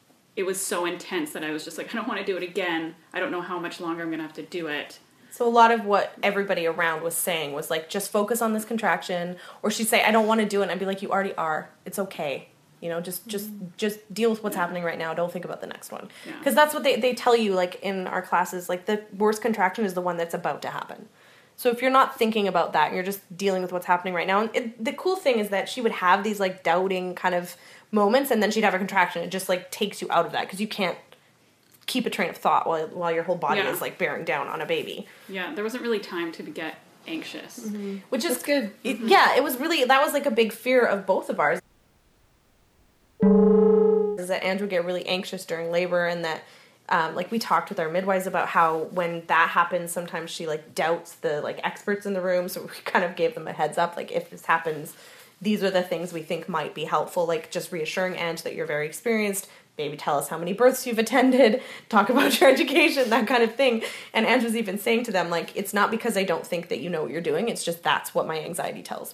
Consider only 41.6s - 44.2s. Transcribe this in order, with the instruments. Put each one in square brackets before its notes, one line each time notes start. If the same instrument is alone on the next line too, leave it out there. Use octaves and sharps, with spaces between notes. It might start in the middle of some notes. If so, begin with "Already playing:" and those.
[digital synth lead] G3 [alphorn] G#4 [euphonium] A4